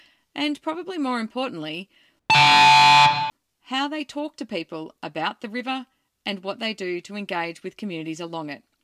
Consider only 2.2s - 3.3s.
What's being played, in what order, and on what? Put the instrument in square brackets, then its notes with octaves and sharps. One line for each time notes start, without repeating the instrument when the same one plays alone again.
[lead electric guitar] F#5 A5